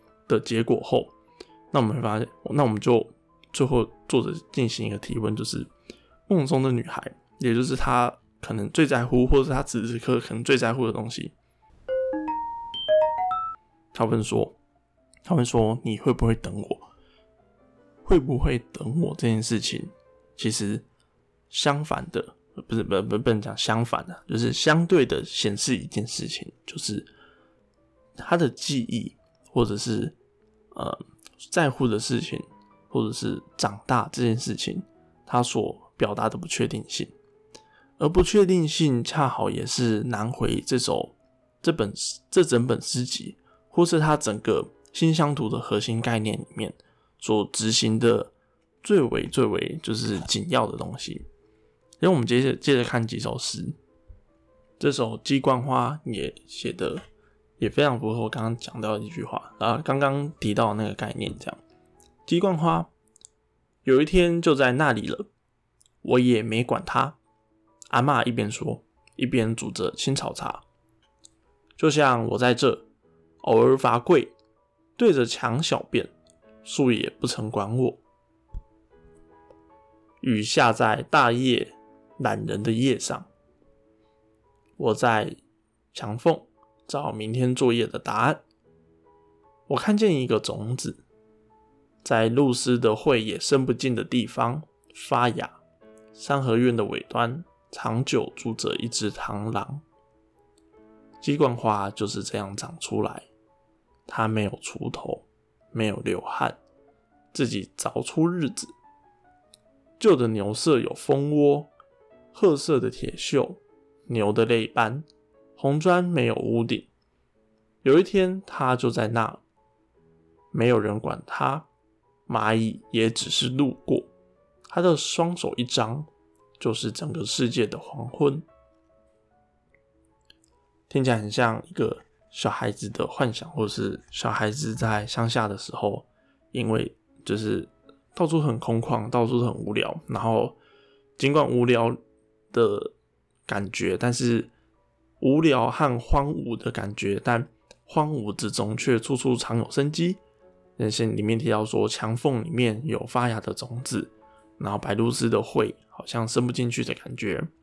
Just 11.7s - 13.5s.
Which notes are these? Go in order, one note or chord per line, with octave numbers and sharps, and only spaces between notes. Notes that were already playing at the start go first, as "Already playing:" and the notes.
C5
D#4
A#5
G7
D#5
A#5
F#5
E6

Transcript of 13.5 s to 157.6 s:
他问说：“他问说，你会不会等我？会不会等我？这件事情，其实相反的，不是不不不能讲相反的，就是相对的显示一件事情，就是他的记忆，或者是呃在乎的事情。”或者是长大这件事情，他所表达的不确定性，而不确定性恰好也是南回这首这本这整本诗集，或是它整个新乡土的核心概念里面所执行的最为最为就是紧要的东西。因为我们接着接着看几首诗，这首《鸡冠花》也写的也非常符合我刚刚讲到的一句话啊，刚刚提到那个概念这样。鸡冠花有一天就在那里了，我也没管它。阿妈一边说，一边煮着青草茶。就像我在这偶尔罚跪，对着墙小便，树也不曾管我。雨下在大叶懒人的叶上，我在墙缝找明天作业的答案。我看见一个种子。在露丝的会也伸不进的地方发芽，三合院的尾端长久住着一只螳螂。鸡冠花就是这样长出来，它没有锄头，没有流汗，自己凿出日子。旧的牛舍有蜂窝，褐色的铁锈，牛的泪斑，红砖没有屋顶。有一天，他就在那，没有人管他。蚂蚁也只是路过，他的双手一张，就是整个世界的黄昏。听起来很像一个小孩子的幻想，或是小孩子在乡下的时候，因为就是到处很空旷，到处很无聊。然后尽管无聊的感觉，但是无聊和荒芜的感觉，但荒芜之中却处处藏有生机。那些里面提到说，墙缝里面有发芽的种子，然后白露丝的喙好像伸不进去的感觉，